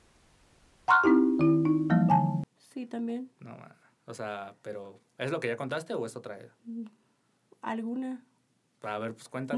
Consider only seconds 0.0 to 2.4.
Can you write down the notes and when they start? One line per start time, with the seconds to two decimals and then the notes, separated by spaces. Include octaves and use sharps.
0.88 F#5 A#5 C6 C#6 F6 F#6
1.04 C4 D#4 E4 G4
1.39 D#3 E4
1.65 D#4
1.90 E3 F3 G3 A#3
2.09 D3 G#5 A5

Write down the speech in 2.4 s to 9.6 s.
Sí, también. No, o sea, pero, ¿es lo que ya contaste o es otra? ¿Alguna? A ver, pues cuéntate.